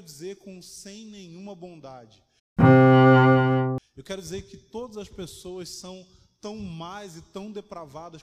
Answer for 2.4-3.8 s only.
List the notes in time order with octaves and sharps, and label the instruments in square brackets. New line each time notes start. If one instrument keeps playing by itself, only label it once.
[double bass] C3